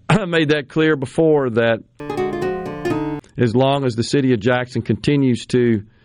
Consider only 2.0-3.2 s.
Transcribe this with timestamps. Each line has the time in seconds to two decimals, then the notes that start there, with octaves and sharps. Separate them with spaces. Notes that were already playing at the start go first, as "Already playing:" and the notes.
Already playing: D3
2.10 G#4
2.17 G#3 F#4
2.33 F4
2.41 F3 F#4
2.66 D3
2.85 F4
2.90 D3 D#4